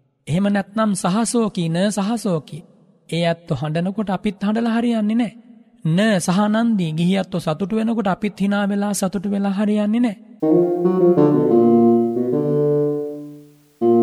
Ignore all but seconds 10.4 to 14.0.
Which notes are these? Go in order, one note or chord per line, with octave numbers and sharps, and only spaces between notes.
D#3
F3
F#3
F3
D3
B2
A#2
B2
D3
A#2